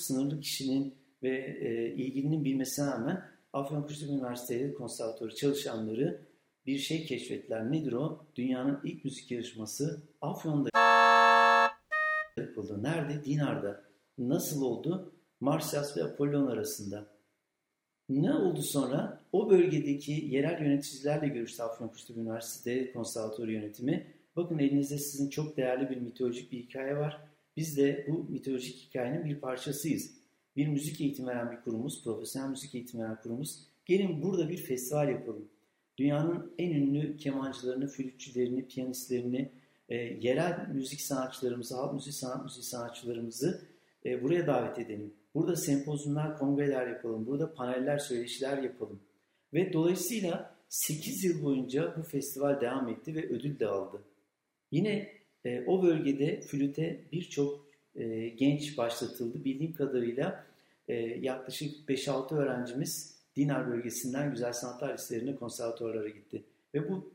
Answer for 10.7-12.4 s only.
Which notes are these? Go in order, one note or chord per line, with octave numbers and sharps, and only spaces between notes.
A#3 C#5 A5 E6
D#5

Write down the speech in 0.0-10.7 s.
sınırlı kişinin ve e, ilgilinin bilmesine rağmen Afyonkuştepe Üniversitesi konservatuarı çalışanları bir şey keşfettiler. Nedir o? Dünyanın ilk müzik yarışması Afyon'da